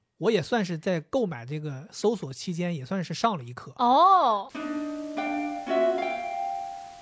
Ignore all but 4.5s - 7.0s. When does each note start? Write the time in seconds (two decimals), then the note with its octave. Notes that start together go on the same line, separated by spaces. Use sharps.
4.55 D4 D#4
5.17 D4 F5 G5
5.67 C#4 F4 F#4 E5
5.98 F5 G5